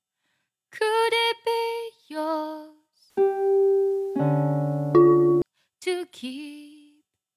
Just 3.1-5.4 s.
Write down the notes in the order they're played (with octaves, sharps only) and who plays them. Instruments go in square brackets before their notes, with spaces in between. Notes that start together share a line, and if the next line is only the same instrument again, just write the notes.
[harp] G4
D3 C#4
[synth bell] F4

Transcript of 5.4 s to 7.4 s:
to keep